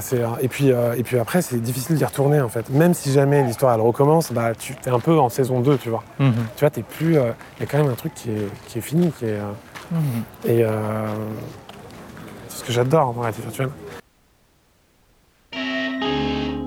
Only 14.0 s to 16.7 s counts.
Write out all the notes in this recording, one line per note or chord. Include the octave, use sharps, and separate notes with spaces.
C4 A#4 C#5 E5 A#6
D2 D#4 G#4 C#5